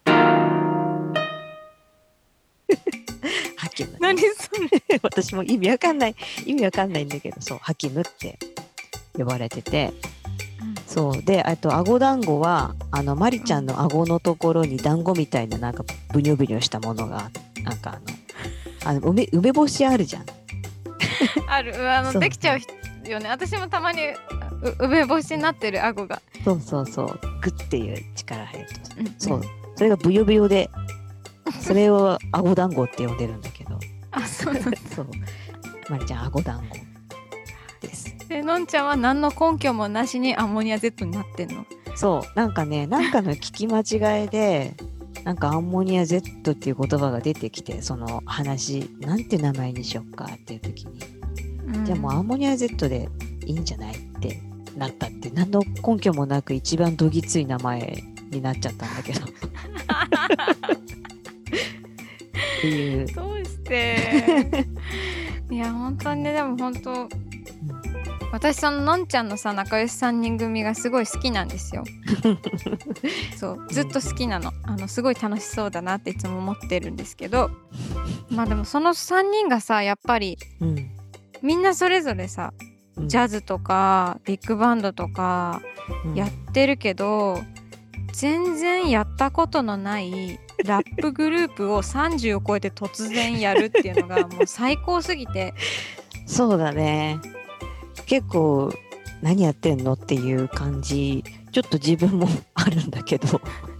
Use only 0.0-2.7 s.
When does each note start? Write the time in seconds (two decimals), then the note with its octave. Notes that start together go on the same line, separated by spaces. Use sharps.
0.07 D#3 F#3 A#3 D#4 F4
1.16 D#5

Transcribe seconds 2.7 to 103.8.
ハキム、何それ私も意味わかんない、意味わかんないんだけど、そう、ハキムって呼ばれてて。そう。で、あと、顎団子は、あの、マリちゃんの顎のところに団子みたいな、なんか、ブニョブニョしたものが、なんかあの、あの、梅、梅干しあるじゃん。あるあのできちゃうよね私もたまにう梅干しになってる顎が、そうそうそう。グッていう力入ると。うんそう。それがブヨブヨで、それを顎団子って呼んでるんだけど。あそうなんだそう。まりちゃん、顎団子です。でのんちゃんは何の根拠もなしにアンモニア Z になってんの？そう。なんかね、なんかの聞き間違いで、なんかアンモニア Z っていう言葉が出てきて、その話、なんて名前にしよっかっていう時に、じゃあもうアンモニア Z で いいんじゃないってなったって、何の根拠もなく一番どぎつい名前になっちゃったんだけど。っていう。どうして？いや本当にねでも本当 私そののんちゃんのさ仲良し3人組がすごい好きなんですよ。そうずっと好きなの。あのすごい楽しそうだなっていつも思ってるんですけど。まあでもその3人がさやっぱりうん。みんなそれぞれさうん。ジャズとかビッグバンドとかうん。やってるけど 全然やったことのないラップグループを30を超えて突然やるっていうのが もう最高すぎて そうだね。結構、何やってんのっていう感じ、ちょっと自分も あるんだけど。